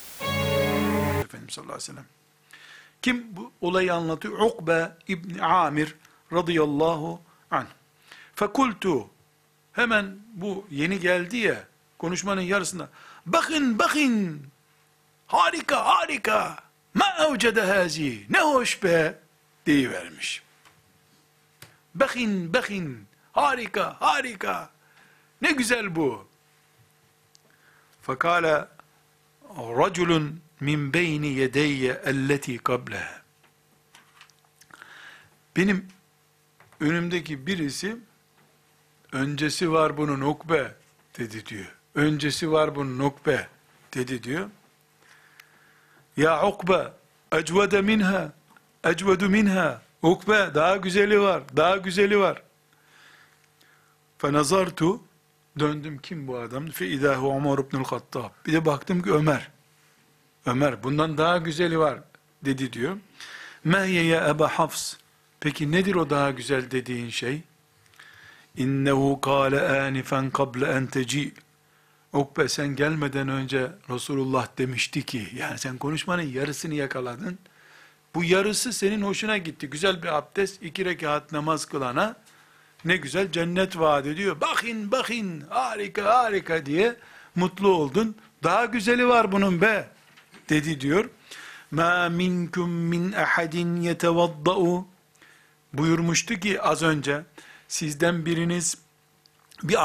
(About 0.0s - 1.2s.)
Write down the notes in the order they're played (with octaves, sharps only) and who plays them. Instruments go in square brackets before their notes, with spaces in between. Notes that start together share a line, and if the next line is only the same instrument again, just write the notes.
[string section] F#2 D3 G#3 C#5